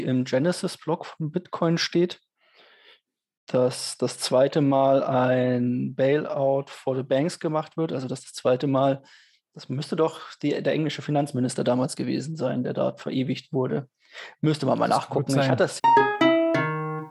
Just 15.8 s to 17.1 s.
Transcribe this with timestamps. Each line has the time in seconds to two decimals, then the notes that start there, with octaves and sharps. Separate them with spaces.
15.84 A#5
15.97 G#4
16.21 E4
16.54 D#3